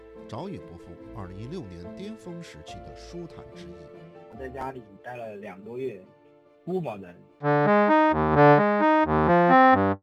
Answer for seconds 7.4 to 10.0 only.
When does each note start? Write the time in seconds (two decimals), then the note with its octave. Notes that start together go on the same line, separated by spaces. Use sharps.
7.43 D3
7.65 G#3
7.89 D#4
8.11 D#2
8.35 D3
8.58 G#3
8.81 D#4
9.04 D#2
9.27 F3
9.49 C4
9.73 G2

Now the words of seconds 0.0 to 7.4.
早已不复 2016年巅峰时期的舒坦之意。我在家里待了两个多月，估摸着